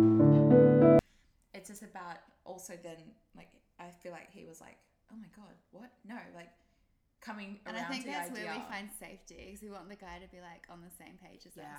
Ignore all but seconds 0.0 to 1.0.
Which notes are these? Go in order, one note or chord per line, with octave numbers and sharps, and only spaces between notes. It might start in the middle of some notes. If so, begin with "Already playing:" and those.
Already playing: A2
D3
B3
E4